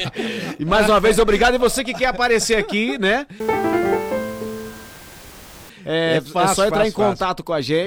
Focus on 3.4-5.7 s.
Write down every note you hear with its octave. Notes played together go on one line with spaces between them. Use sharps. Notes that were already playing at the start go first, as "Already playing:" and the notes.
Already playing: A3
A4
A2 G4
E4
F4
G3 G4
A4
A2 C5
A3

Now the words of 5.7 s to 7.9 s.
É, É é fácil, só entrar fácil, em contato com a gente.